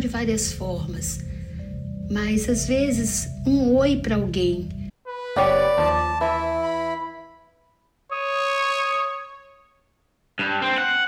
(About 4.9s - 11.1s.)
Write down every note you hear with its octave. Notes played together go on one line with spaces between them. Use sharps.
B4
F#1 B3 G4 C#5 D5
D#2 F3 A5
E3 E4 E5
B5
C#5 D#6
G2
C4
F#5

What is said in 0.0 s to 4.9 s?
de várias formas, mas às vezes um oi para alguém,